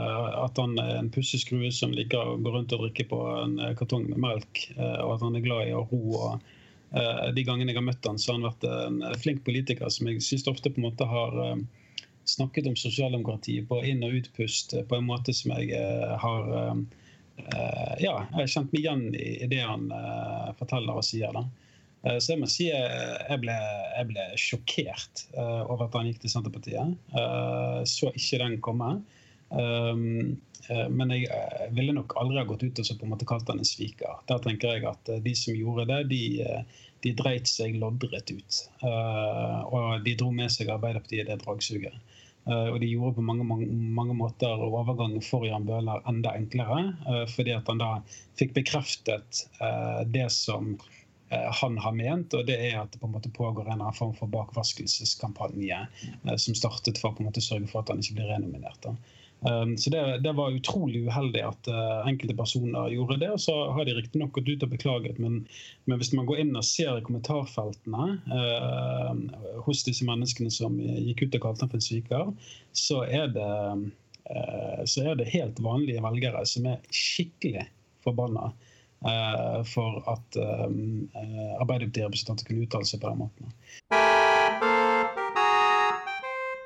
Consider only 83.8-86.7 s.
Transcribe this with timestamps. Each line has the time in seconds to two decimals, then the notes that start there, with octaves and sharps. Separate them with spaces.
83.91 A3 G4 A#4 G5 G#5 B5
84.61 A#3 A4 C5 F5
85.17 G4 A#4
85.36 F#4 G#4 A#5 D#6 E6
86.06 G5
86.23 C5